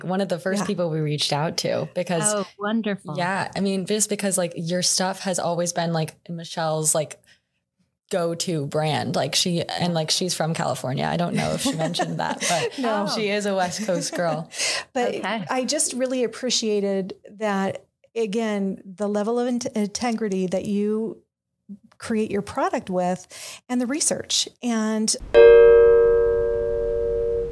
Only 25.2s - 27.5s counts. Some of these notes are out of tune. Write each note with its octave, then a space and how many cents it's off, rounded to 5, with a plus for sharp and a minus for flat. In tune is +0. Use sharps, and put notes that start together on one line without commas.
F#4 +0 A#4 +0 D5 -25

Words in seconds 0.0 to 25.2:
oh. one of the first yeah. people we reached out to because oh, wonderful. Yeah, I mean, just because like your stuff has always been like Michelle's like go-to brand. Like she and like she's from california. I don't know if she mentioned that but no. she is a west coast girl. But okay. i just really appreciated that again the level of integrity that you create your product with and the research. And,